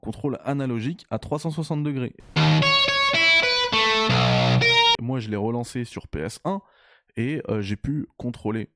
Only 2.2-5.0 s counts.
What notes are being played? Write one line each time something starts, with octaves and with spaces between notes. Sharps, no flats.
D#2
C#5
C#5
E4
B4
A3
B1
A#4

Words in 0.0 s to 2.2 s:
contrôle analogique à 360 degrés.